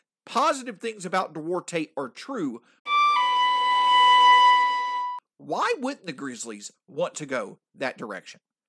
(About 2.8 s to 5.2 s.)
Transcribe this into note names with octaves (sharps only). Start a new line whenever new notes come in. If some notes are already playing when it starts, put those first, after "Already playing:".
D6
B5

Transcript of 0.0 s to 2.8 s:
positive things about Duarte are true,